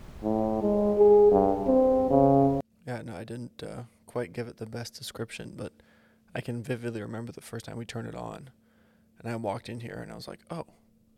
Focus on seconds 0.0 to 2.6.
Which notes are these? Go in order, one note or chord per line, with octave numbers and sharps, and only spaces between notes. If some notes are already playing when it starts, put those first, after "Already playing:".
A2
G#3
G#4
G2
C4
C#3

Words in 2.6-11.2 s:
Yeah, no, I didn't uh, quite give it the best description, but I can vividly remember the first time we turned it on, and I walked in here and I was like, oh,